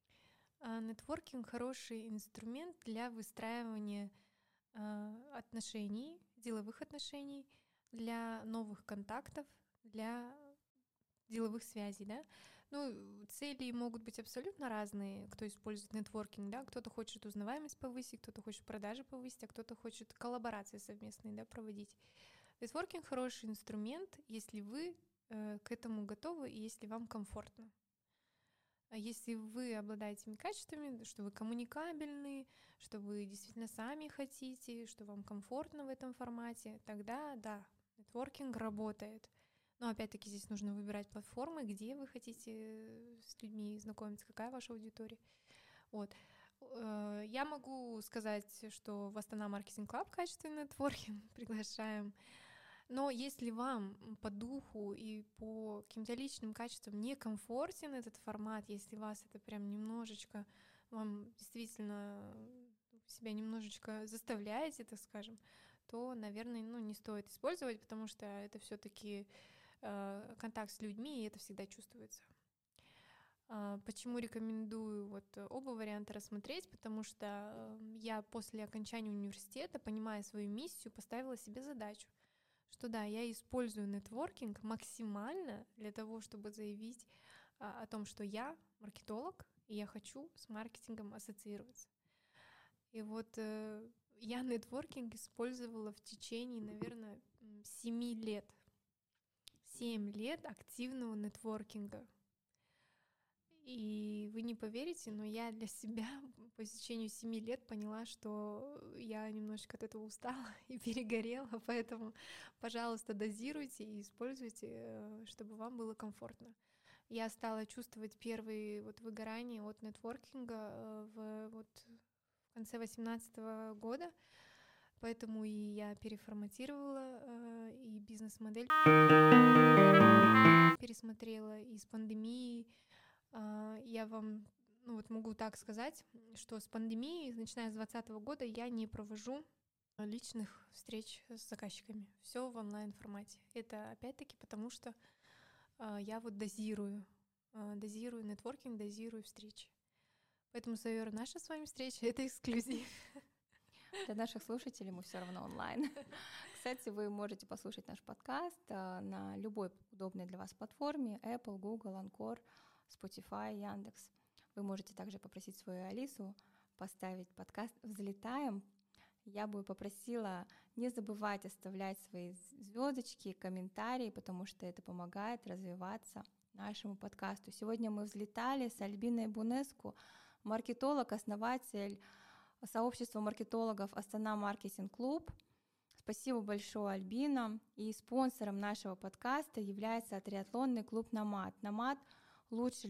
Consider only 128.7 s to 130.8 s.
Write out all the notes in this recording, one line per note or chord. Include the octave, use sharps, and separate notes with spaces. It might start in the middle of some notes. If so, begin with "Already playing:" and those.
Already playing: D#4
D#3
D#3
B3
D#3
G3
E4
A2 D#4
A2
C4
E3